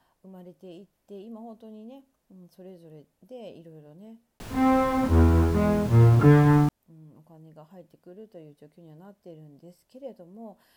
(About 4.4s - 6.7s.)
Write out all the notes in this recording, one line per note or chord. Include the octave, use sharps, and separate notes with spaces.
C4
E2
G#3
A#2
D3